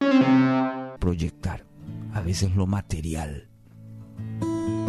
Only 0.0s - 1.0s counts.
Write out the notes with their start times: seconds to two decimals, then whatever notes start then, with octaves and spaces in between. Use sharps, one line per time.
0.01 C#4
0.11 C4
0.21 C3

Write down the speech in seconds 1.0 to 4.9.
proyectar. A veces lo material.